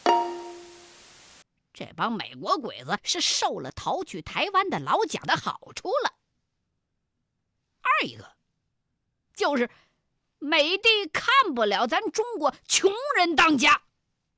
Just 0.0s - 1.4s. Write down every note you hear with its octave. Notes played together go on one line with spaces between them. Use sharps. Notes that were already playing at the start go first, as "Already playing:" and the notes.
F4 A#5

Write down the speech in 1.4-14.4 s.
这帮美国鬼子是受了逃去台湾的老蒋的好处了。二一个，就是美帝看不了咱中国穷人当家。